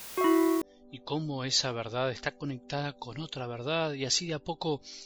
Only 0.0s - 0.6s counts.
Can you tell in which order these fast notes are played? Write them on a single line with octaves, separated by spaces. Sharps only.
F#4 E5 E4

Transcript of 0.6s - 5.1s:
y cómo esa verdad está conectada con otra verdad y así de a poco